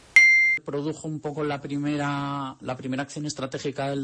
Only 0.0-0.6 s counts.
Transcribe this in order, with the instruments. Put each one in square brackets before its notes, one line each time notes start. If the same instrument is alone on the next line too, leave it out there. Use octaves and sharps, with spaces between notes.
[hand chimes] C7